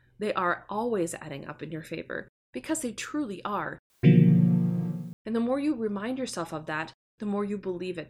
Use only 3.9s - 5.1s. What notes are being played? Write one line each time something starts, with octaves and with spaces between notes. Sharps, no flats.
B2 D3 D#3 F3 F#3 A#3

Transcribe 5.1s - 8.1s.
And the more you remind yourself of that, the more you believe it.